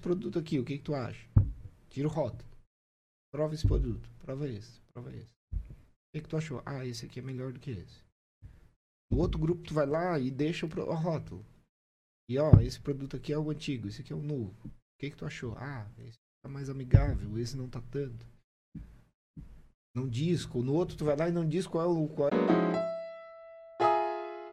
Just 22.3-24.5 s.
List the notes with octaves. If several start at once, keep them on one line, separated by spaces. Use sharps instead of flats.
F#3 G#3 A#3 B3 D4
F3 G#3 C#4 D#4 E4 F#4
E5
F4 G#4 E5 G#5 A#5 D#6